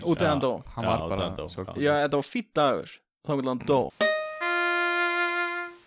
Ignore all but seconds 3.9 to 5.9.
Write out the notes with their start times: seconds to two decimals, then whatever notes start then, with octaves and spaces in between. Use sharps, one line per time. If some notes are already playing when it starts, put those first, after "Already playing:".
4.01 D#5
4.42 F4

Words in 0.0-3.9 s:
Út af hann dó. Hann Já, var bara. Já, þetta var fýtt dagur Þá vil hann dó.